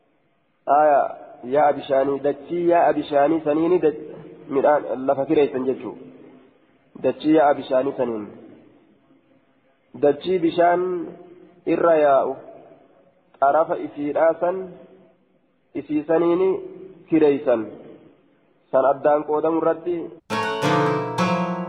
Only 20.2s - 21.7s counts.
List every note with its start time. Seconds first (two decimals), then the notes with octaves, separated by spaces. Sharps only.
20.30 A3 C#4 A#4 C#5
20.43 F#5
20.62 B2 D3 F3 A#3 D#4 A#4
20.86 E4
21.18 F3 F#3 E4 C#5